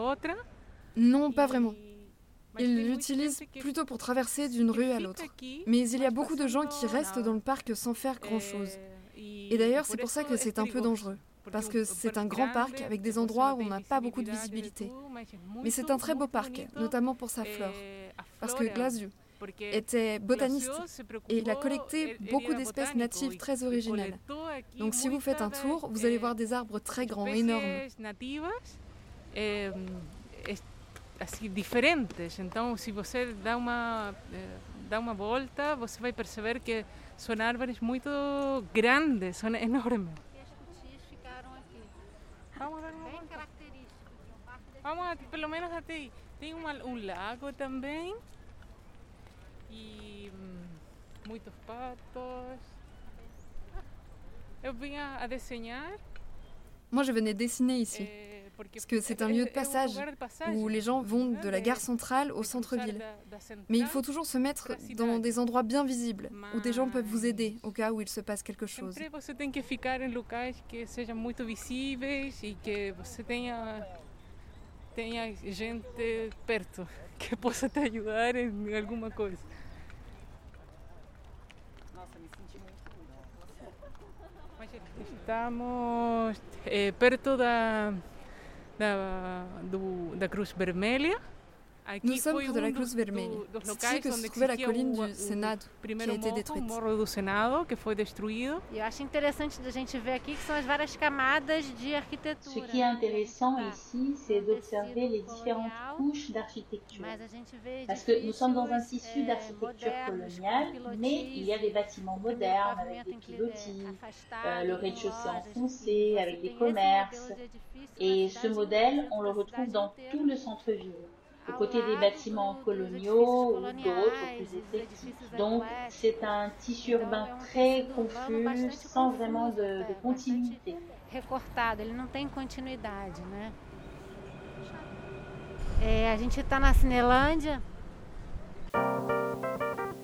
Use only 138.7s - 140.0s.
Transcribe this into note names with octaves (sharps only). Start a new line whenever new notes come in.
C3 G3 A#3 A#4 D5
A#4 D5
C5 E5
A#4 D5
G4 A#4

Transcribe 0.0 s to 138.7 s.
outra. Non, pas vraiment. Ils l'utilisent plutôt pour traverser d'une rue à l'autre. Mais il y a beaucoup de gens qui restent dans le parc sans faire grand-chose. Et d'ailleurs, c'est pour ça que c'est un peu dangereux. Parce que c'est un grand parc avec des endroits où on n'a pas beaucoup de visibilité. Mais c'est un très beau parc, notamment pour sa flore parce que Glasio était botaniste et il a collecté beaucoup d'espèces natives très originales. Donc si vous faites un tour, vous allez voir des arbres très grands, énormes. assim diferentes. Então, se você dá uma dá uma volta, você vai perceber que são árvores muito grandes, são enormes. Vamos dar uma volta. Vamos, pelo menos até tem um, um lago também. e muitos patos. Eu vinha a desenhar. Moi, je venais dessiner ici. Parce que c'est un lieu de passage où les gens vont de la gare centrale au centre-ville. Mais il faut toujours se mettre dans des endroits bien visibles où des gens peuvent vous aider au cas où il se passe quelque chose. Tenha gente perto que possa te ajudar em alguma coisa. Estamos eh, perto da, da, do, da Cruz Vermelha. Nous sommes près de la Cruz Vermelha. C'est ici que se trouvait la colline du Senado, qui a été détruite. morro do Senado, que foi destruído. E eu acho interessante da gente ver aqui que são as várias camadas de arquitetura. Ce qui est intéressant ici, c'est d'observer les différentes couches d'architecture. Parce que nous sommes dans un tissu d'architecture coloniale, mais il y a des bâtiments modernes avec des pilotis, euh, le rez-de-chaussée enfoncé avec des commerces. Et ce modèle, on le retrouve dans tout le centre-ville aux côtés des bâtiments coloniaux ou d'autres plus effectifs. Donc c'est un tissu urbain très confus, sans vraiment de, de continuité. Recortado, ele não tem continuidade, né? É, a gente está na Cinelândia,